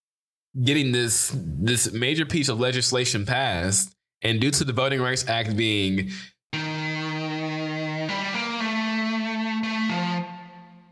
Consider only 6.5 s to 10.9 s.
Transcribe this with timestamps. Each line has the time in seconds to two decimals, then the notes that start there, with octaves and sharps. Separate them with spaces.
6.53 D#3
8.09 G3
8.34 A#3
8.60 A3
9.63 A3
9.89 F3